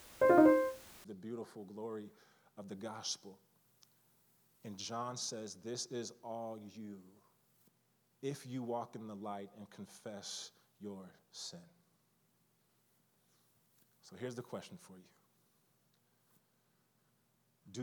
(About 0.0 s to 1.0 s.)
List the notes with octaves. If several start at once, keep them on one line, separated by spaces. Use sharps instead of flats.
C5
F4
D#4
C5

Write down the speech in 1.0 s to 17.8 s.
the beautiful glory of the gospel. And John says, This is all you if you walk in the light and confess your sin. So here's the question for you Do